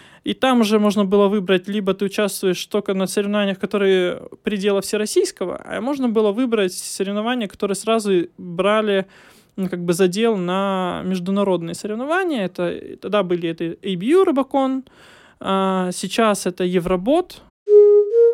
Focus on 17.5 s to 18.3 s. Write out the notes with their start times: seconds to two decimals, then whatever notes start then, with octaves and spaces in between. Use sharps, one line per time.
17.68 G#4
18.11 A#4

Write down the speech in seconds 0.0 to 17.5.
и там уже можно было выбрать, либо ты участвуешь только на соревнованиях, которые предела всероссийского, а можно было выбрать соревнования, которые сразу брали ну, как бы задел на международные соревнования. Это, тогда были это ABU Рыбакон, сейчас это Евробот